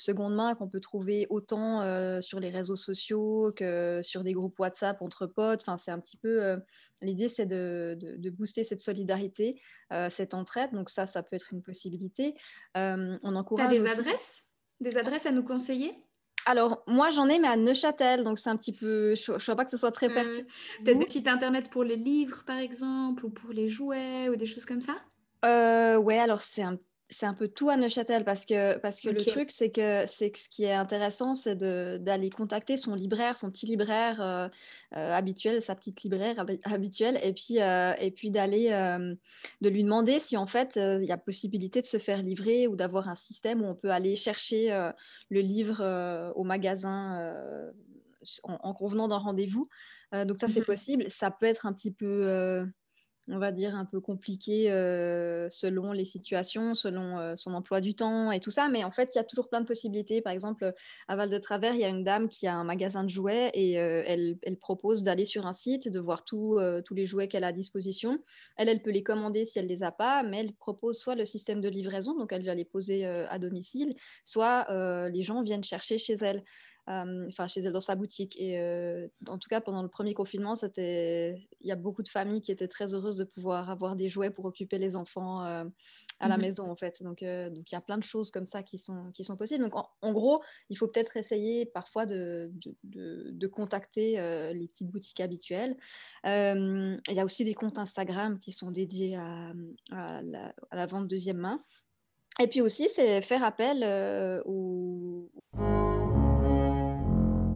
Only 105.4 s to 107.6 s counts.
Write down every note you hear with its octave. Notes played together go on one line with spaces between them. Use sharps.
G#1 G#3
C#2 A2
C#3
F1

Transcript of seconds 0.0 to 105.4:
seconde main qu'on peut trouver autant euh, sur les réseaux sociaux que sur des groupes WhatsApp entre potes. Enfin, c'est un petit peu euh, l'idée, c'est de, de, booster cette solidarité, cette entraide. Donc ça, ça peut être une possibilité. on encourage. Tu as des adresses, des adresses à nous conseiller? Alors, moi, j'en ai, mais à Neuchâtel, donc c'est un petit peu. Je ne vois pas que ce soit très pertinent. Tu as des sites internet pour les livres, par exemple, ou pour les jouets, ou des choses comme ça? Euh, Ouais, alors c'est un c'est un peu tout à Neuchâtel parce que, parce que le truc, c'est que, c'est que ce qui est intéressant, c'est d'aller contacter son libraire, son petit libraire euh, euh, habituel, sa petite libraire habituelle, et puis, euh, et puis d'aller, de lui demander si en fait il y a possibilité de se faire livrer ou d'avoir un système où on peut aller chercher le livre au magasin en, convenant d'un rendez-vous. donc ça, c'est mmh possible. Ça peut être un petit peu on va dire, un peu compliqué euh, selon les situations, selon euh, son emploi du temps et tout ça. Mais en fait, il y a toujours plein de possibilités. Par exemple, à Val de Travers, il y a une dame qui a un magasin de jouets et euh, elle, propose d'aller sur un site, de voir tous les jouets qu'elle a à disposition. Elle, elle peut les commander si elle ne les a pas, mais elle propose soit le système de livraison, donc elle vient les poser à domicile, soit les gens viennent chercher chez elle. Euh, enfin chez elle dans sa boutique. Et euh, en tout cas, pendant le premier confinement, c'était, il y a beaucoup de familles qui étaient très heureuses de pouvoir avoir des jouets pour occuper les enfants euh, à la mhm. maison, en fait. Donc, donc il y a plein de choses comme ça qui sont, qui sont possibles. Donc, en, gros, il faut peut-être essayer parfois de, de, de, contacter les petites boutiques habituelles. il y a aussi des comptes Instagram qui sont dédiés à, à, la, à la vente deuxième main. Et puis aussi, c'est faire appel euh, aux,